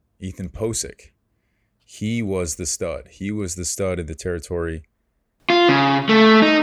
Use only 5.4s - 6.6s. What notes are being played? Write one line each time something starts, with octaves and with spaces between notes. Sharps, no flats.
F4
C#3
A3
D#4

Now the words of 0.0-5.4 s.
Ethan Pocic. He was the stud. He was the stud in the territory